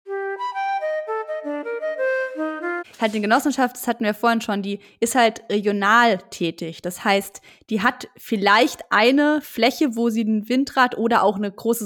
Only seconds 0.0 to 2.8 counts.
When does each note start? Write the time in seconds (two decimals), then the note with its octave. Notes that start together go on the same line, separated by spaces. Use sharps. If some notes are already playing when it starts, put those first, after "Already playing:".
0.07 G4
0.38 B5
0.54 G5
0.81 D#5
1.07 A4
1.28 D#5
1.44 D4
1.64 A#4
1.81 D#5
1.98 C5
2.36 D#4
2.62 F4